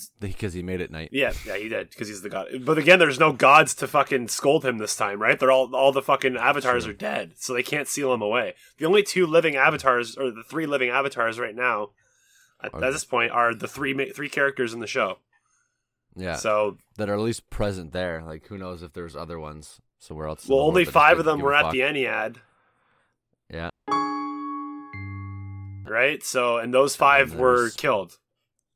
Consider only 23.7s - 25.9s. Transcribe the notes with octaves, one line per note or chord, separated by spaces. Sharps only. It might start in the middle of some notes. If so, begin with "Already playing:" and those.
D4 G#4 C#6
G2 C7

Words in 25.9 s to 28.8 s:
right? So, and those five there were killed.